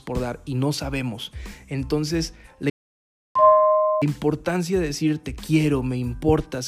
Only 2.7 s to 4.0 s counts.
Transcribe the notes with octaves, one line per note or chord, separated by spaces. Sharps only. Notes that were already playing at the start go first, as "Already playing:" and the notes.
D#5 C6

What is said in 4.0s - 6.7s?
importancia de decir te quiero, me importas,